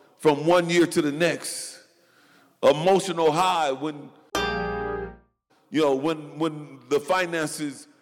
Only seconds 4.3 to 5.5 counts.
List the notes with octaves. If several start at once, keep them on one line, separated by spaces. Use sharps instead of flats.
A#1 G3 A#3 G4 G#4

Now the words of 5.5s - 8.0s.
you know when when the finances